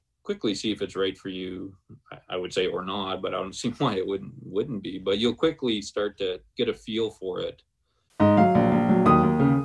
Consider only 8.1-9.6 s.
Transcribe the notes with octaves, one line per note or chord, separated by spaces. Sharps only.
G#2 D#5
F#3 F5
A#1
A#1
F#3
D#2 D#6
D#2
C#3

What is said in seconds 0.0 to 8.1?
quickly see if it's right for you. I would say or not, but I don't see why it wouldn't wouldn't be. But you'll quickly start to get a feel for it